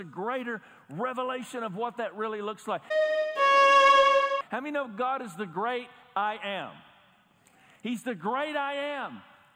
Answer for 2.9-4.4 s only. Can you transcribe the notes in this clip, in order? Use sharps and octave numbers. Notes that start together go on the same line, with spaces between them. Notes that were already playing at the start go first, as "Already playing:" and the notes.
Already playing: D#5
C#5